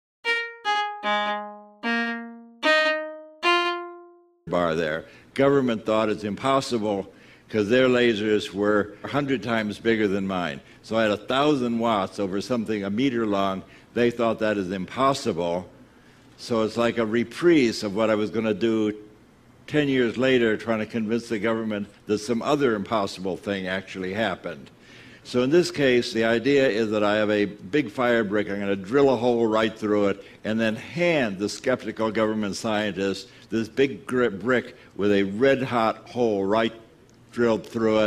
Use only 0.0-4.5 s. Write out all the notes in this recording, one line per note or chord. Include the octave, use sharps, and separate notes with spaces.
A#4
G#4
G#3
A#3
D#4
F4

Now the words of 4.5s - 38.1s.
bar there. Government thought it's impossible because their lasers were 100 times bigger than mine. So I had a thousand watts over something a meter long. They thought that is impossible. So it's like a reprise of what I was going to do 10 years later trying to convince the government that some other impossible thing actually happened. So in this case, the idea is that I have a big fire brick. I'm going to drill a hole right through it and then hand the skeptical government scientists this big brick with a red hot hole right drilled through